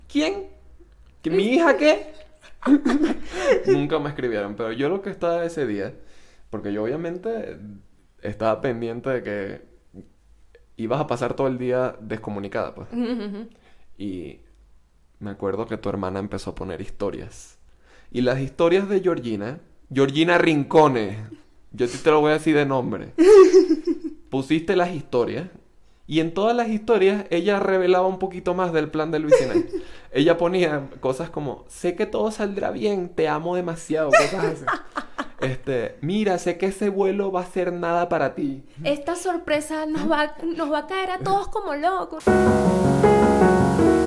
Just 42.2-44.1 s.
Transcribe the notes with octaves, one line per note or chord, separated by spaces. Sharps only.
C#2 F#4
C#2
F#3
C#3
C#2 G#4
C#2
F#3 F#4
C#3
D#2 E4
F#4